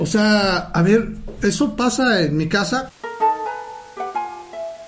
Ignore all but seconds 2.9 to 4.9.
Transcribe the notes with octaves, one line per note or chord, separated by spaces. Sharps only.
A#4
D#4 A4 A#4 A5
B4 G#5 A#5
G4 B4 F#5
F4 G#5
E5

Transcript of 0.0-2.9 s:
o sea, a ver, eso pasa en mi casa